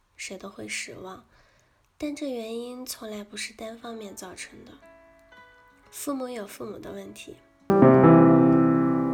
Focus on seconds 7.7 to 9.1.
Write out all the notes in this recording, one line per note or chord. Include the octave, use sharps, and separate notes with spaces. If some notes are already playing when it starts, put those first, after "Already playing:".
Already playing: E3 G3
C3
E3